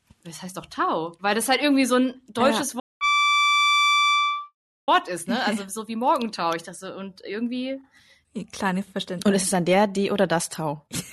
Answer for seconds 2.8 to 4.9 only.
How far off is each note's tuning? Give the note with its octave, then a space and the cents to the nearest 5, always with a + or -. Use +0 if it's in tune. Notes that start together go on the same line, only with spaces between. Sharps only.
D6 -15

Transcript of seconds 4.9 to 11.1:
Wort ist, ne? Also so wie Morgentau. Ich dachte, und irgendwie Kleine Verständnis. Und ist es dann der, die oder das Tau?